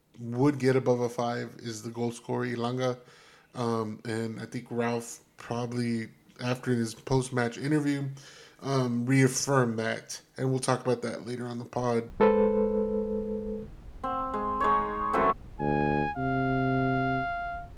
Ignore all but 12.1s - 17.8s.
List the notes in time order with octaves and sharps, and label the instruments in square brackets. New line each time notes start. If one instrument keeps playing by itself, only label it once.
[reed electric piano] G#3 A4 B4 C5
[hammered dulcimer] C4
G#3
G#3 D#4 C#5
F#2 E3 A3 C4
[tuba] D2 [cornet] G#5
[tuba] C3 [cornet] F5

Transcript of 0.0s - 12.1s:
would get above a five is the goal scorer Elanga, um, and I think Ralph probably after his post match interview um, reaffirmed that, and we'll talk about that later on the pod.